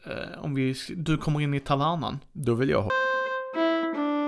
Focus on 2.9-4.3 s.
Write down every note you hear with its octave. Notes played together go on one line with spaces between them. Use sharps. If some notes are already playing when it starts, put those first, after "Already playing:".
Already playing: C5
E4
D4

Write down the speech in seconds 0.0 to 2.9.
eh, om vi, du kommer in i tavernan, Då vill jag ha